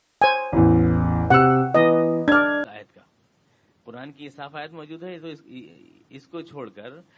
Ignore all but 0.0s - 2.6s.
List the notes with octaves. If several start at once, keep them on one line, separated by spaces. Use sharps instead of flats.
C5 G#5
A1 E2
C3 F#5 E6
E3 B3 D#5
D4 D5 F6 G#6